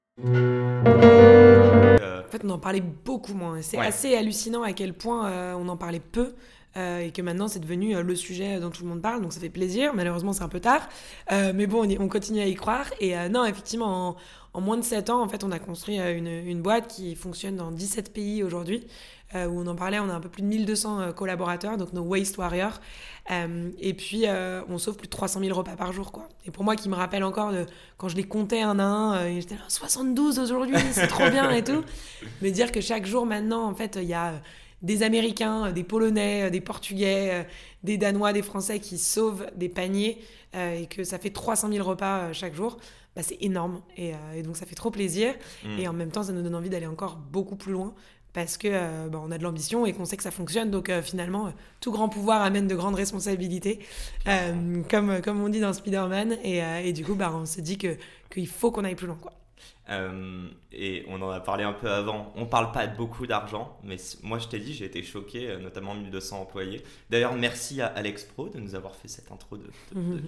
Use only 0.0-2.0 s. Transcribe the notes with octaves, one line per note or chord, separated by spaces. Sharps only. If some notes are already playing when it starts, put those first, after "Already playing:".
B2
G2 A#3
A#3
G2 B3
G2
A#3
B3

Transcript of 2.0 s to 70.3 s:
euh, En fait, on en parlait beaucoup moins. C'est Ouais. assez hallucinant à quel point euh, on en parlait peu euh, et que maintenant c'est devenu euh, le sujet dont tout le monde parle. Donc ça fait plaisir. Malheureusement, c'est un peu tard. Euh, mais bon, on, y- on continue à y croire. Et euh, non, effectivement, en, en moins de 7 ans, en fait, on a construit euh, une, une boîte qui fonctionne dans 17 pays aujourd'hui. Euh, où on en parlait, on a un peu plus de 1200 euh, collaborateurs, donc nos Waste Warriors. Euh, et puis, euh, on sauve plus de 300 000 repas par jour, quoi. Et pour moi, qui me rappelle encore de quand je les comptais un à un, euh, j'étais là, 72 aujourd'hui, c'est trop bien et tout. Mais dire que chaque jour maintenant, en fait, il y a euh, des Américains, euh, des Polonais, euh, des Portugais, euh, des Danois, des Français qui sauvent des paniers euh, et que ça fait 300 000 repas chaque jour, bah, c'est énorme. Et, euh, et donc ça fait trop plaisir. Mm. Et en même temps, ça nous donne envie d'aller encore beaucoup plus loin parce que euh, bah, on a de l'ambition et qu'on sait que ça fonctionne. Donc euh, finalement, euh, tout grand pouvoir amène de grandes responsabilités, euh, comme comme on dit dans Spider-Man. Et, euh, et du coup, bah, on se dit que qu'il faut qu'on aille plus loin, quoi. Euh, et on en a parlé un peu avant. On parle pas beaucoup d'argent, mais moi je t'ai dit, j'ai été choqué, euh, notamment 1200 employés. D'ailleurs, merci à Alex Pro de nous avoir fait cette intro de, Mhm.